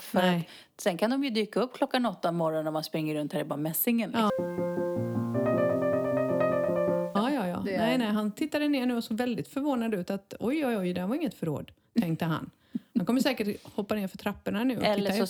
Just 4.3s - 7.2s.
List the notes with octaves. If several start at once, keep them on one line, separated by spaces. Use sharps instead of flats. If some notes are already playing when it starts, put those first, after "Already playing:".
Already playing: C5
F3
F3
F3
A#2
A#2
C3 D5
D#5
F3 D5
C3 D#5
D5
C3 D#5
D5
C3
D#5
F3 D5
D#5
F3 D5
F3 D#5
D5
F3